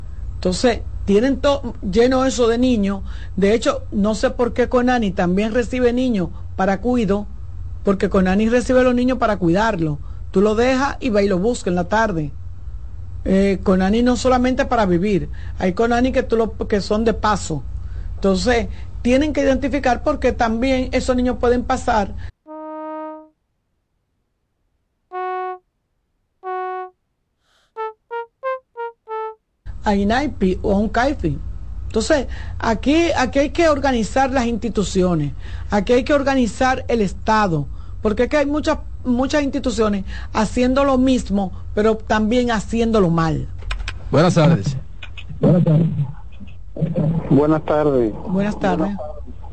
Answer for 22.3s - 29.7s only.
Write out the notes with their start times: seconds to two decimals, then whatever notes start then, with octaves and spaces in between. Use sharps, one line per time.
22.48 D#4
25.13 F#4
26.45 F#4
27.77 A4
28.11 A#4
28.44 C5
28.77 A#4
29.09 A4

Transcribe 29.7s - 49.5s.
a INAIPI o a un CAIFI. Entonces, aquí, aquí hay que organizar las instituciones, aquí hay que organizar el Estado, porque es que hay muchas, muchas instituciones haciendo lo mismo, pero también haciéndolo mal. Buenas tardes. Buenas tardes. Buenas tardes.